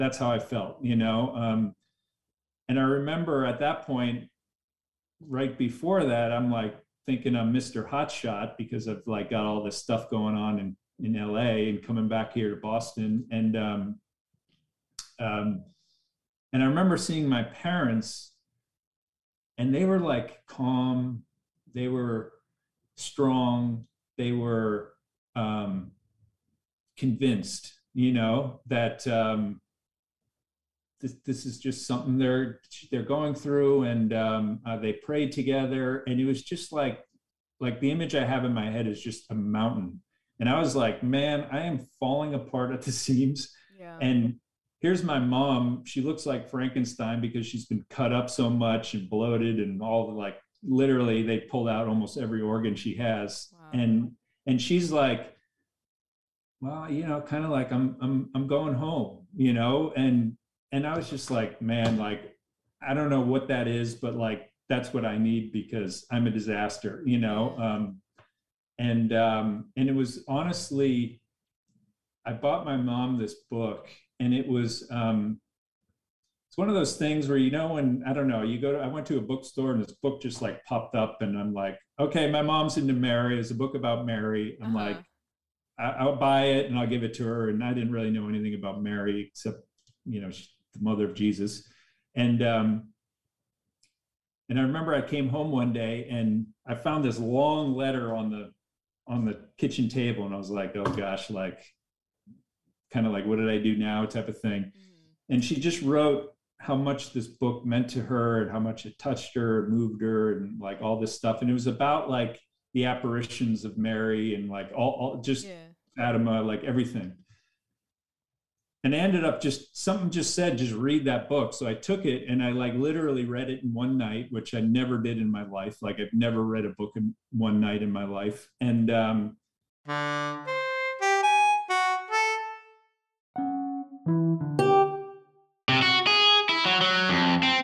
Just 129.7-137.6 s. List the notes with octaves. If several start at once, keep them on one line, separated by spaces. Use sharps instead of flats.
D3
C5
G4
G#5
F#4
A4
C#4 F#5
E3 E4
D3
G4
C3
F#4
G#4
E4
F#3
F#3
F2
C4